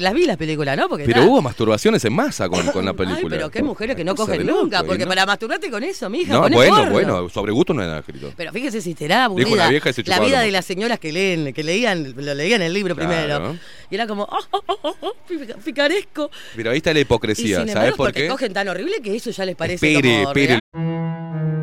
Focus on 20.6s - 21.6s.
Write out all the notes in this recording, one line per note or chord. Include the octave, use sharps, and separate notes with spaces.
E3
D#3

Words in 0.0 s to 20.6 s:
Las vi las películas, ¿no? Porque Pero nada, hubo masturbaciones en masa con, con la Ay, película. pero que hay mujeres que no cogen loco, nunca, y porque no- para masturbarte con eso, mija, No, bueno, porno. bueno, sobre gusto no hay nada escrito. Pero fíjese si será Dijo una aburrida vieja y se la vida de las señoras que leen, que leían, lo leían el libro Claro. primero. Y era como, oh, oh, oh, oh, oh, pica- picaresco. Pero ahí está la Y hipocresía, ¿sabes por porque qué? cogen tan horrible que eso ya les parece Espere, como real.